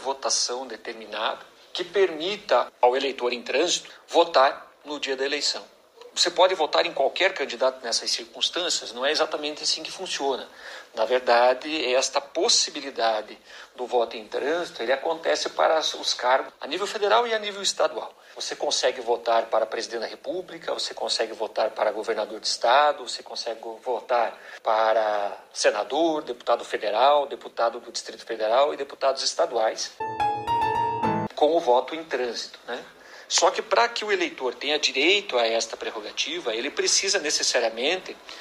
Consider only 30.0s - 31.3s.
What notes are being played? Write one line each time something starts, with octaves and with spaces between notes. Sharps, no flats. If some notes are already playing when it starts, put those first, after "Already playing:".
Already playing: A5
G#5
A#5
A5
A#5
A2 E3 G#3 A5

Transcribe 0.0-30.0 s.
votação determinado que permita ao eleitor em trânsito votar no dia da eleição. Você pode votar em qualquer candidato nessas circunstâncias, não é exatamente assim que funciona. Na verdade, esta possibilidade do voto em trânsito, ele acontece para os cargos a nível federal e a nível estadual. Você consegue votar para presidente da República, você consegue votar para governador de estado, você consegue votar para senador, deputado federal, deputado do Distrito Federal e deputados estaduais